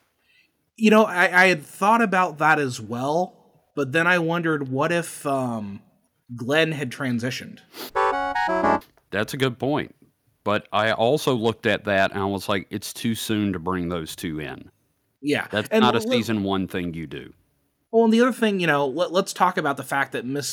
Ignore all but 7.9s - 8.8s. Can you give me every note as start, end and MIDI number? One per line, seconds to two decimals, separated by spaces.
7.96 8.11 67
7.96 8.11 69
7.96 8.11 71
7.96 8.11 73
8.12 8.32 61
8.12 8.32 78
8.35 8.47 78
8.35 8.47 80
8.35 8.47 82
8.48 8.62 54
8.48 8.62 64
8.63 8.75 42
8.63 8.75 56
8.63 8.75 57
8.63 8.75 61
8.63 8.75 62
8.63 8.75 64